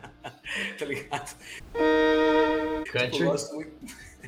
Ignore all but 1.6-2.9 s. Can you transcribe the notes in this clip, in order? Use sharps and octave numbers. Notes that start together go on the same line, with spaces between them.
D#4 A#4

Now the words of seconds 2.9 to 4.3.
Tipo, eu gosto muito.